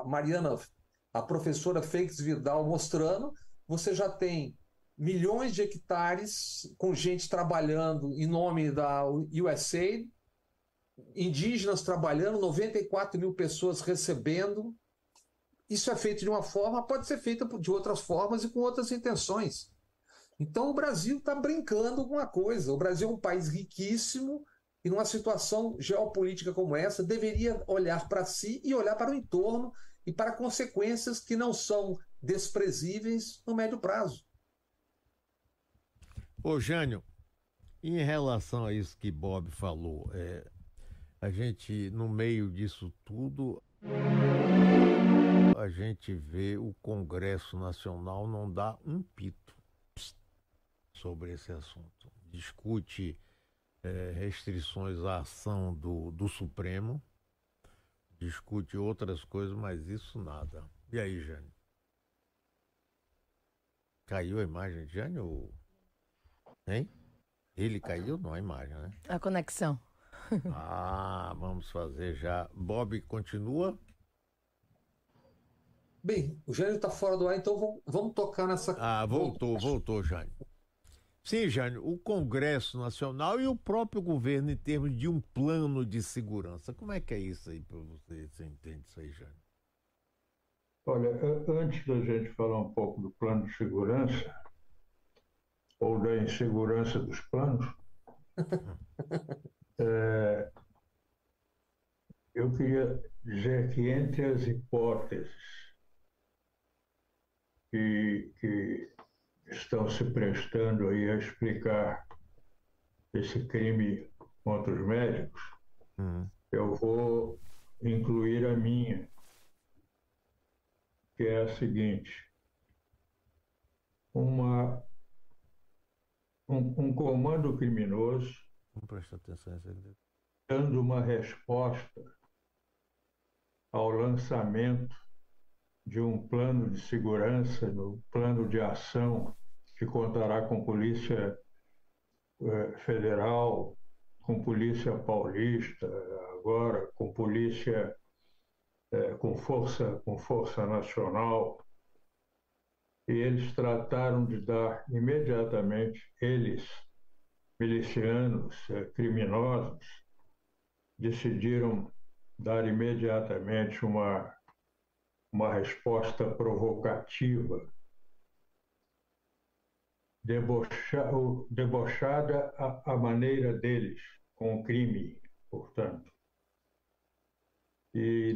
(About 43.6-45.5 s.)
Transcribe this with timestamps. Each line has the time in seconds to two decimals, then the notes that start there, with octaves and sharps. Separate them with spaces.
43.80 C#3 F3 G#3
44.30 F#3 B3 D4 F4 A4
44.79 F#3 A#3 D4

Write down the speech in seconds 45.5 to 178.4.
a gente vê o Congresso Nacional não dá um pito sobre esse assunto. Discute é, restrições à ação do, do Supremo, discute outras coisas, mas isso nada. E aí, Jane? Caiu a imagem ou. Hein? Ele caiu? Não, a imagem, né? A conexão. ah, vamos fazer já. Bob continua? Bem, o Jânio está fora do ar, então vamos, vamos tocar nessa. Ah, voltou, voltou, Jânio. Sim, Jânio, o Congresso Nacional e o próprio governo em termos de um plano de segurança. Como é que é isso aí para você? Você entende isso aí, Jânio? Olha, antes da gente falar um pouco do plano de segurança, ou da insegurança dos planos, é, eu queria dizer que entre as hipóteses que, que estão se prestando aí a explicar esse crime contra os médicos, uhum. eu vou incluir a minha, que é a seguinte: uma, um, um comando criminoso dando uma resposta ao lançamento de um plano de segurança, no plano de ação que contará com polícia eh, federal, com polícia paulista, agora com polícia eh, com força com força nacional. E eles trataram de dar imediatamente eles milicianos eh, criminosos decidiram dar imediatamente uma uma resposta provocativa, debocha, debochada à, maneira deles, com o crime, portanto, e